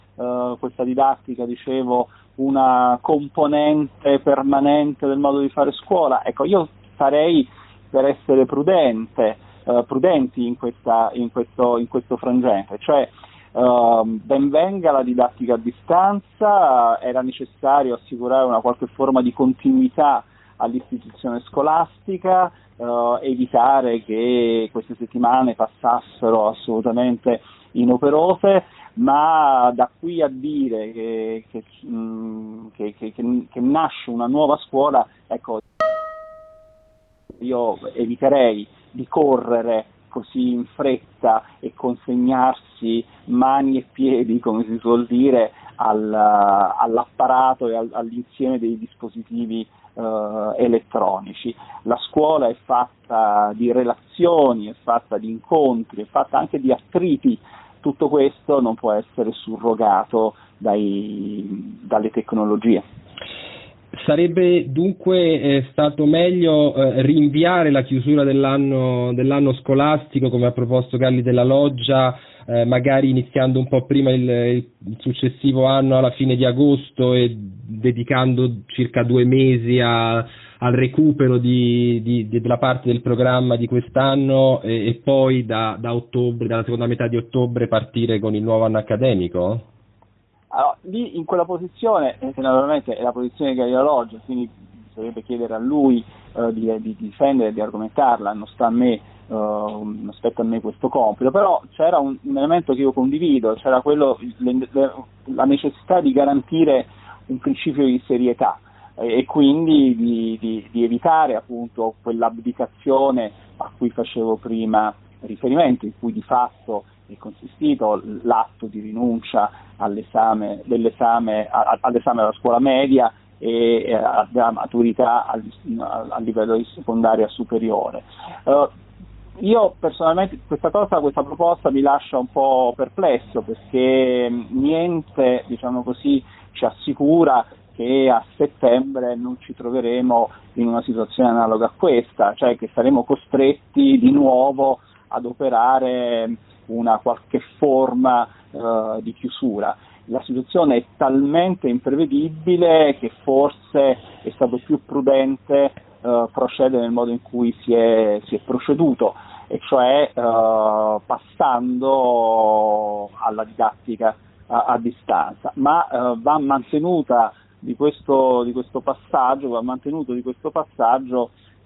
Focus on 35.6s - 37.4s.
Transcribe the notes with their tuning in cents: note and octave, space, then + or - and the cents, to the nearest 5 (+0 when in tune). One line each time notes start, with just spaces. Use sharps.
D#5 +30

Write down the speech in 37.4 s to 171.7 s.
io eviterei di correre così in fretta e consegnarsi mani e piedi, come si suol dire, al, all'apparato e al, all'insieme dei dispositivi eh, elettronici. La scuola è fatta di relazioni, è fatta di incontri, è fatta anche di attriti. Tutto questo non può essere surrogato dai, dalle tecnologie. Sarebbe dunque eh, stato meglio eh, rinviare la chiusura dell'anno, dell'anno, scolastico, come ha proposto Galli della Loggia, eh, magari iniziando un po' prima il, il, successivo anno alla fine di agosto e dedicando circa due mesi a, al recupero di, di, di, della parte del programma di quest'anno e, e poi da, da ottobre, dalla seconda metà di ottobre partire con il nuovo anno accademico? Allora, lì in quella posizione, eh, che naturalmente è la posizione di Galileo Loggia, quindi bisognerebbe chiedere a lui eh, di, di, di, difendere, di argomentarla, non sta a me, eh, non spetta a me questo compito, però c'era un, un elemento che io condivido, c'era quello, le, le, la necessità di garantire un principio di serietà eh, e quindi di, di, di evitare appunto quell'abdicazione a cui facevo prima riferimento, in cui di fatto è consistito l'atto di rinuncia all'esame, all'esame alla scuola media e alla maturità al livello di secondaria superiore. Uh, io personalmente questa cosa, questa proposta mi lascia un po' perplesso perché niente, diciamo così, ci assicura che a settembre non ci troveremo in una situazione analoga a questa, cioè che saremo costretti di nuovo ad operare una qualche forma uh, di chiusura. La situazione è talmente imprevedibile che forse è stato più prudente uh, procedere nel modo in cui si è, si è proceduto, e cioè uh, passando alla didattica a, a distanza, ma va mantenuta di questo, di questo, passaggio, va mantenuto di questo passaggio